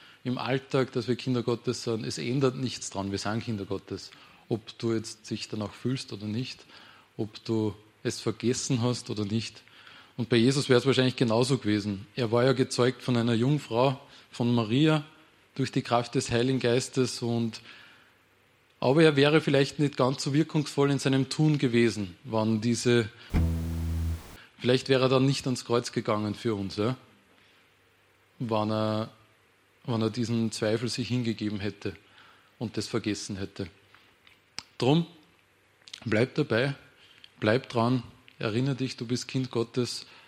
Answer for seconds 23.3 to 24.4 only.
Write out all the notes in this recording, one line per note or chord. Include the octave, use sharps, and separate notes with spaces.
E2 E4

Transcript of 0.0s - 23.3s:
im Alltag, dass wir Kinder Gottes sind. Es ändert nichts dran. Wir sind Kinder Gottes. Ob du jetzt dich danach fühlst oder nicht, ob du es vergessen hast oder nicht. Und bei Jesus wäre es wahrscheinlich genauso gewesen. Er war ja gezeugt von einer Jungfrau, von Maria, durch die Kraft des Heiligen Geistes und aber er wäre vielleicht nicht ganz so wirkungsvoll in seinem Tun gewesen, wann diese,